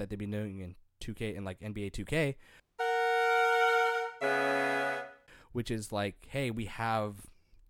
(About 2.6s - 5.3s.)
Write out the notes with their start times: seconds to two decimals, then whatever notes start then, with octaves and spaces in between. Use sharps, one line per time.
2.80 A#4 F#5
4.22 C#3 B3 C#4 G#4 E5